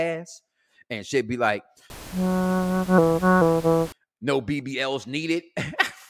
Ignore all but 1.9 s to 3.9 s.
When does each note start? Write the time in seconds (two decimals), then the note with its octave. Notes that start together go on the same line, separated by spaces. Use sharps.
2.12 F#3
2.87 F#3
2.98 E3
3.20 F#3
3.41 E3
3.63 E3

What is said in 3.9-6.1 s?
no BBLs needed.